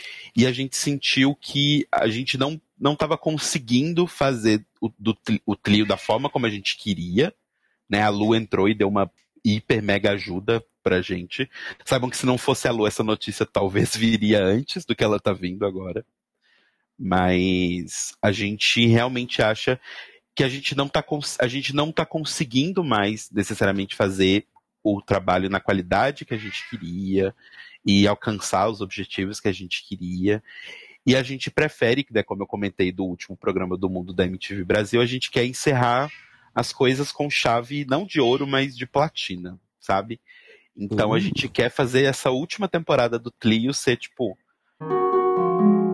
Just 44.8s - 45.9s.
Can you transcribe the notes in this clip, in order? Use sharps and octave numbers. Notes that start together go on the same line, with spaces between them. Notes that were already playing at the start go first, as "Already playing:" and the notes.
Already playing: D#3 C#4
F#4
F#4
F3
G#3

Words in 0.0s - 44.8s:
E a gente sentiu que a gente não não estava conseguindo fazer o, do, o da forma como a gente queria. Né? A Lu entrou e deu uma hiper mega ajuda pra gente. Saibam que se não fosse a Lu, essa notícia talvez viria antes do que ela tá vindo agora. Mas a gente realmente acha que a gente não tá, a gente não tá conseguindo mais necessariamente fazer o trabalho na qualidade que a gente queria e alcançar os objetivos que a gente queria. E a gente prefere, né, como eu comentei do último programa do Mundo da MTV Brasil, a gente quer encerrar as coisas com chave não de ouro, mas de platina, sabe? Então a Uhum. gente quer fazer essa última temporada do Clio ser, tipo,